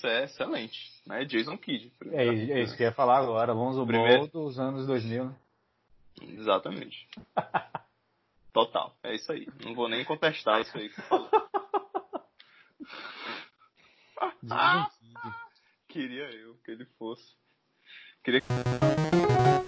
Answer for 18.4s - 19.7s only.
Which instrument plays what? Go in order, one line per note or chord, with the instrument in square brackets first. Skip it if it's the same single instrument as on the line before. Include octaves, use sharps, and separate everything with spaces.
[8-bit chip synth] B2
B2
[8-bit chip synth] C#3 [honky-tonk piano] D#4
[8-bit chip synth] D#3
[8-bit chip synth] F3 [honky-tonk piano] F4
[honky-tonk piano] G#4
[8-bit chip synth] B2
[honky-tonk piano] F#4
[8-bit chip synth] B2
[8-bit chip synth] C#3 [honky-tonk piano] F#4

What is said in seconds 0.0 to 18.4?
é excelente, né? Jason Kidd. É, é isso que eu ia falar agora, Alonso Primeiro... Ball dos anos 2000, né? Exatamente. Total, é isso aí. Não vou nem contestar isso aí que ah, Queria eu que ele fosse. Queria